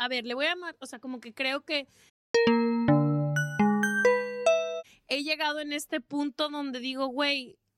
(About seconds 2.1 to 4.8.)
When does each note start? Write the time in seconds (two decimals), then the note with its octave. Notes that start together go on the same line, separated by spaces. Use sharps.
2.34 A#4
2.47 A#3
2.88 D3
3.36 F#6
3.59 G#3
3.83 G6
4.05 B4
4.46 E5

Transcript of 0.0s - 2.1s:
A ver, le voy a amar, o sea, como que creo que